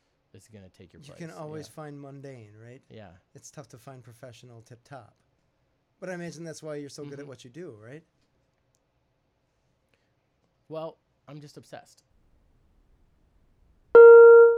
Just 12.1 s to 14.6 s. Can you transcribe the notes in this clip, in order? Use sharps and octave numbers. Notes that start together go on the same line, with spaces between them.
A#4